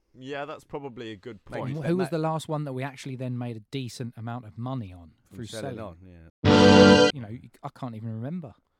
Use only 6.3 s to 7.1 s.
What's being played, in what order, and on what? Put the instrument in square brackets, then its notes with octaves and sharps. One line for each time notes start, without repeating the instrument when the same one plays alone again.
[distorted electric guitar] G2 A#2 [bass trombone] D3 [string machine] B4 F6 G6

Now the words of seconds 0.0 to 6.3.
Yeah, that's probably a good point. Well, Who was Matt- the last one that we actually then made a decent amount of money on through selling selling? on, yeah.